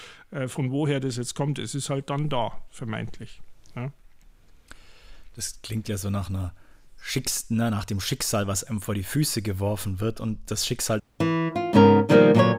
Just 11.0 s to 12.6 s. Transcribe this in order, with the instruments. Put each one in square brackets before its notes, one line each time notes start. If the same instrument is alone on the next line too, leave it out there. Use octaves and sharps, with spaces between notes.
[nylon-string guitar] E3
F4
G#2 C#3 B3 C#4 A#4
B2 D#3 F3 G3 G#3 A#3
A#2 D3 F#3 F#4 B4 C#5